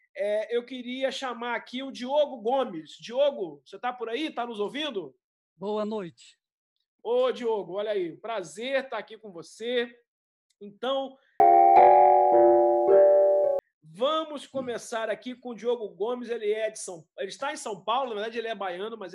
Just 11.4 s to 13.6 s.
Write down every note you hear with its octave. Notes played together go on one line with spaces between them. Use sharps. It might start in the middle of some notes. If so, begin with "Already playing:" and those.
Already playing: F4 G#4 C#5 F5 G5
F#4 B4 D5 F#5 G#5
F4 A#4 D5
G4 A#4 D5
C#5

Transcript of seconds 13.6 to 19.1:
Vamos começar aqui com o Diogo Gomes. Ele é de São, ele está em São Paulo, na verdade ele é baiano, mas